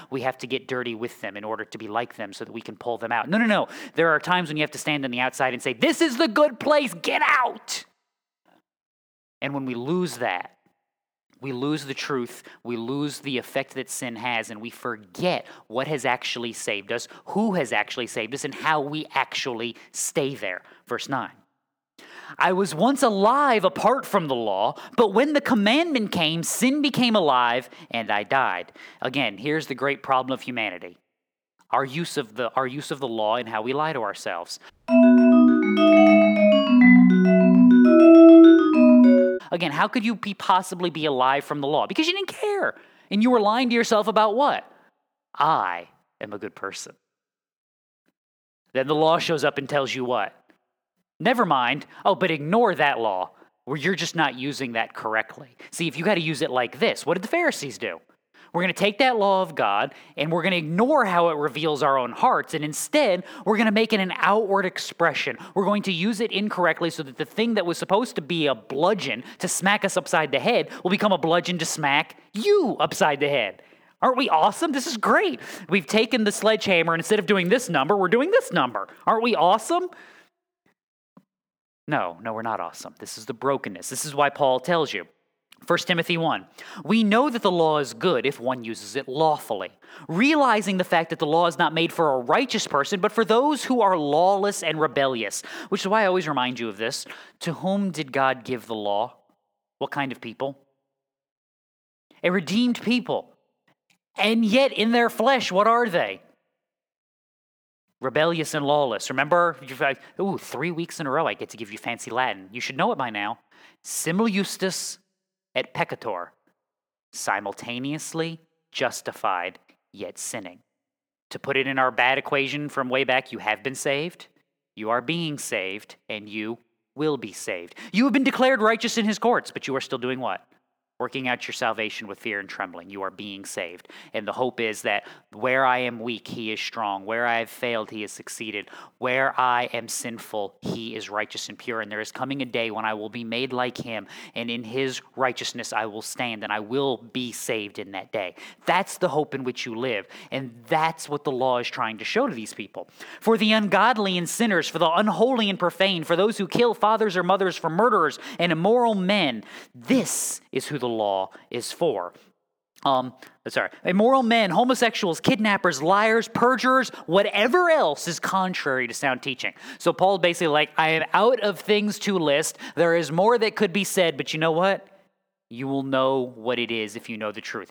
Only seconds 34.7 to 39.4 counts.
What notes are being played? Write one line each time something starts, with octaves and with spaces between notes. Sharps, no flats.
B3 E5
F#4
B3 E5
D#4
F#4
G#3
D#4 E5
E5
G#3 F#5
G#3 E5
G#3
G#3 D#5
C#4
B3
F#3
F#3
F#4
F#3 E5
B3
B3
F#4
E4 D#5
E4 E5
E4 E5
E4
F#4
D#4
B3 D#5
B3
F#4 C#5
F#4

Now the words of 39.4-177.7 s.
Again, how could you be possibly be alive from the law? Because you didn't care. And you were lying to yourself about what? I am a good person. Then the law shows up and tells you what? Never mind. Oh, but ignore that law where you're just not using that correctly. See, if you got to use it like this, what did the Pharisees do? We're going to take that law of God and we're going to ignore how it reveals our own hearts. And instead, we're going to make it an outward expression. We're going to use it incorrectly so that the thing that was supposed to be a bludgeon to smack us upside the head will become a bludgeon to smack you upside the head. Aren't we awesome? This is great. We've taken the sledgehammer and instead of doing this number, we're doing this number. Aren't we awesome? No, no, we're not awesome. This is the brokenness. This is why Paul tells you. 1 Timothy 1. We know that the law is good if one uses it lawfully, realizing the fact that the law is not made for a righteous person, but for those who are lawless and rebellious. Which is why I always remind you of this. To whom did God give the law? What kind of people? A redeemed people. And yet, in their flesh, what are they? Rebellious and lawless. Remember, ooh, three weeks in a row I get to give you fancy Latin. You should know it by now. Simul justus et peccator, simultaneously justified yet sinning. To put it in our bad equation from way back, you have been saved, you are being saved, and you will be saved. You have been declared righteous in his courts, but you are still doing what? Working out your salvation with fear and trembling. You are being saved. And the hope is that where I am weak, he is strong. Where I have failed, he has succeeded. Where I am sinful, he is righteous and pure. And there is coming a day when I will be made like him, and in his righteousness I will stand, and I will be saved in that day. That's the hope in which you live. And that's what the law is trying to show to these people. For the ungodly and sinners, for the unholy and profane, for those who kill fathers or mothers, for murderers and immoral men, this is who the law is for. Um, sorry, immoral men, homosexuals, kidnappers, liars, perjurers, whatever else is contrary to sound teaching. So Paul basically like, I am out of things to list. There is more that could be said, but you know what? You will know what it is if you know the truth.